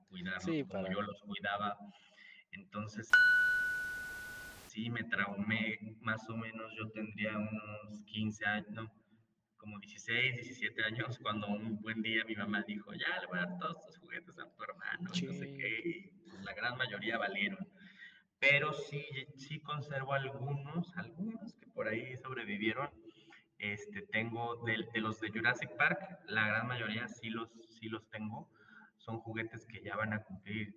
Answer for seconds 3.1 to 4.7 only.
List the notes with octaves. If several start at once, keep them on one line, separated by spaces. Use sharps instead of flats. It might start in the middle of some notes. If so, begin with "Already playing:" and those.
F#6